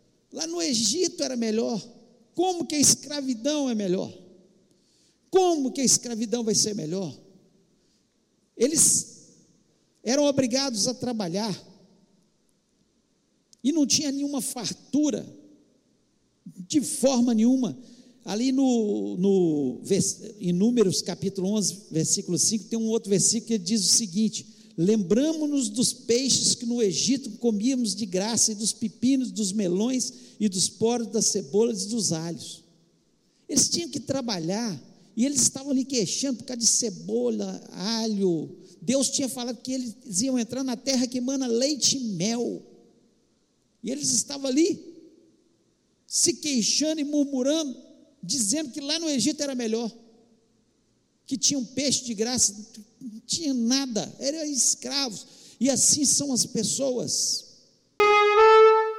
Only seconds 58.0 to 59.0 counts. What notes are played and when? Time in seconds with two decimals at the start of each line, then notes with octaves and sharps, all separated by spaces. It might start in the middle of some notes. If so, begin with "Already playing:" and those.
Already playing: G#4
58.36 A4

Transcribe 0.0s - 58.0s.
lá no Egito era melhor, como que a escravidão é melhor? Como que a escravidão vai ser melhor? Eles eram obrigados a trabalhar e não tinha nenhuma fartura, de forma nenhuma. Ali no, no em Números capítulo 11, versículo 5, tem um outro versículo que diz o seguinte: Lembramos-nos dos peixes que no Egito comíamos de graça, e dos pepinos, dos melões, e dos poros, das cebolas e dos alhos. Eles tinham que trabalhar e eles estavam ali queixando por causa de cebola, alho. Deus tinha falado que eles iam entrar na terra que emana leite e mel. E eles estavam ali, se queixando e murmurando, dizendo que lá no Egito era melhor. Que tinha um peixe de graça, não tinha nada, eram escravos. E assim são as pessoas